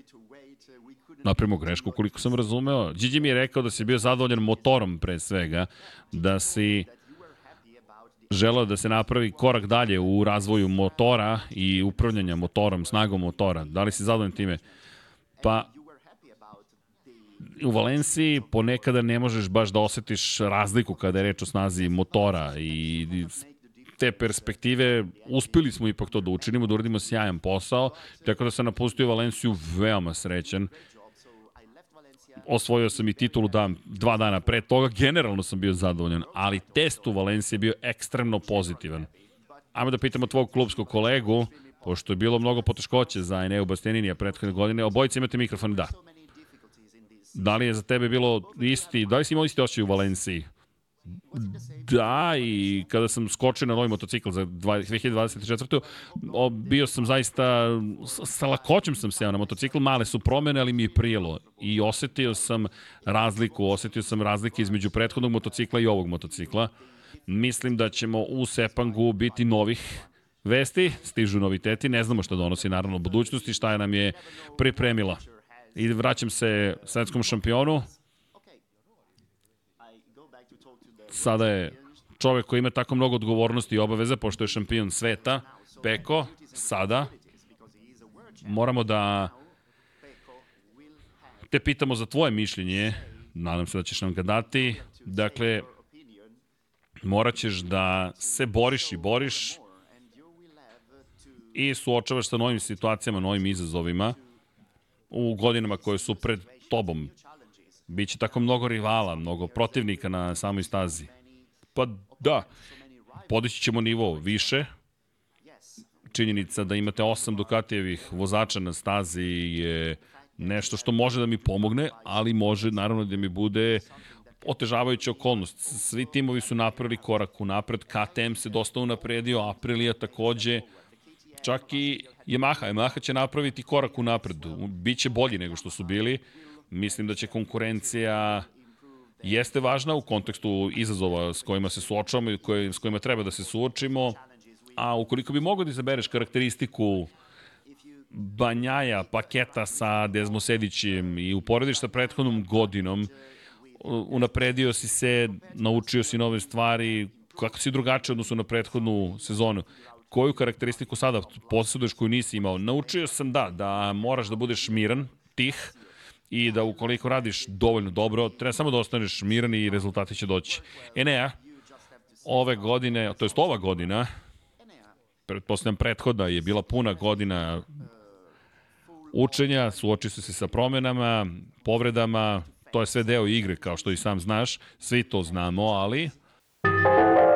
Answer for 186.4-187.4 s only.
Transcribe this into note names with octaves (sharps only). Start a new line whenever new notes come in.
G2 E3 G4 D#6 A6
G4 C5 G#5
E4 A4 F#5
C5 D5 F5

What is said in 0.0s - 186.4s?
napravimo grešku koliko sam razumeo. Điđi mi je rekao da si bio zadovoljan motorom pre svega, da si želeo da se napravi korak dalje u razvoju motora i upravljanja motorom, snagom motora. Da li si zadovoljan time? Pa, u Valenciji ponekada ne možeš baš da osetiš razliku kada je reč o snazi motora i te perspektive uspeli smo ipak to da učinimo, da uradimo sjajan posao, tako da sam napustio Valenciju veoma srećan osvojio sam i titulu dan, dva dana pre toga, generalno sam bio zadovoljan, ali test u Valenciji je bio ekstremno pozitivan. Ajmo da pitamo tvog klubskog kolegu, pošto je bilo mnogo poteškoće za Eneu Bastianinija prethodne godine, obojice imate mikrofon, da. Da li je za tebe bilo isti, da li si imao isti oči u Valenciji? Da, i kada sam skočio na novi motocikl za 2024. O, bio sam zaista, sa lakoćem sam seo na motocikl, male su promene, ali mi je prijelo. I osetio sam razliku, osetio sam razlike između prethodnog motocikla i ovog motocikla. Mislim da ćemo u Sepangu biti novih vesti, stižu noviteti, ne znamo šta donosi naravno budućnosti, šta je nam je pripremila. I vraćam se svetskom šampionu, sada je čovek koji ima tako mnogo odgovornosti i obaveza, pošto je šampion sveta, Peko, sada moramo da te pitamo za tvoje mišljenje, nadam se da ćeš nam ga dati. Dakle, morat ćeš da se boriš i boriš i suočavaš sa novim situacijama, novim izazovima u godinama koje su pred tobom. Biće tako mnogo rivala, mnogo protivnika na samoj stazi. Pa da, podići ćemo nivo više. Činjenica da imate osam Ducatijevih vozača na stazi je nešto što može da mi pomogne, ali može naravno da mi bude otežavajuća okolnost. Svi timovi su napravili korak u napred, KTM se dosta unapredio, Aprilia takođe, čak i Yamaha. Yamaha će napraviti korak u napred, biće bolji nego što su bili. Mislim da će konkurencija jeste važna u kontekstu izazova s kojima se suočavamo i koje, s kojima treba da se suočimo, a ukoliko bi mogao da izabereš karakteristiku banjaja paketa sa Desmosedićem i uporediš sa prethodnom godinom, unapredio si se, naučio si nove stvari, kako si drugačiji odnosno na prethodnu sezonu? Koju karakteristiku sada posjeduješ koju nisi imao? Naučio sam da, da moraš da budeš miran, tih, i da ukoliko radiš dovoljno dobro, treba samo da ostaneš miran i rezultati će doći. Enea, ove godine, to jest ova godina, pretpostavljam prethodna je bila puna godina učenja, suoči su se sa promenama, povredama, to je sve deo igre, kao što i sam znaš, svi to znamo, ali